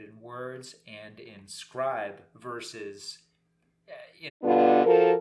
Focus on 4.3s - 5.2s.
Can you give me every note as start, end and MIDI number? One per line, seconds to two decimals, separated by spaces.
4.44 4.85 43
4.44 4.85 47
4.44 4.85 50
4.44 4.85 59
4.44 4.85 62
4.44 4.85 65
4.85 5.13 53
4.85 5.13 66
4.85 5.13 69
4.85 5.13 70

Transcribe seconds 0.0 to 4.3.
in words and in scribe versus uh, you